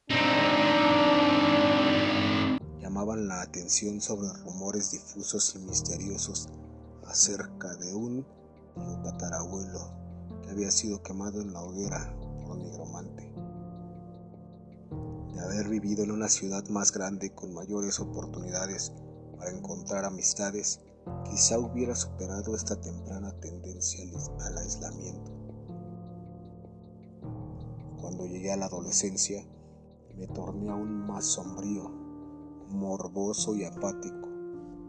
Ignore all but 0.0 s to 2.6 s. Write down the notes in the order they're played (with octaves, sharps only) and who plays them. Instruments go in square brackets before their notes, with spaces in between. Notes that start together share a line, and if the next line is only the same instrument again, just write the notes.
[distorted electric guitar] C4 D#4 [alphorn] D4